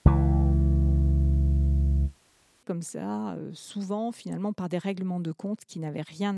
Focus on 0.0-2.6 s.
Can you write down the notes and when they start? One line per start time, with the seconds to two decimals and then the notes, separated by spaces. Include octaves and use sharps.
0.05 C#2 E3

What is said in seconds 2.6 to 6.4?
comme ça, euh, souvent finalement par des règlements de compte qui n'avaient rien